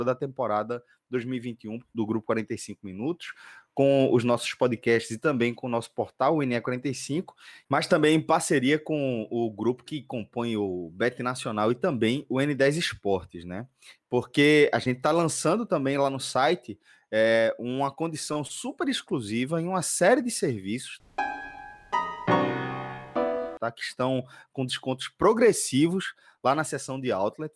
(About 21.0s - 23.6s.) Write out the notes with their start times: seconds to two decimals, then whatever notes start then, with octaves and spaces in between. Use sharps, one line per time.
21.18 G5 G#5
21.93 A#5 B5 D#6
22.28 C2 D4 F#4 C5 A#5 C#6
23.15 B3 E4 D5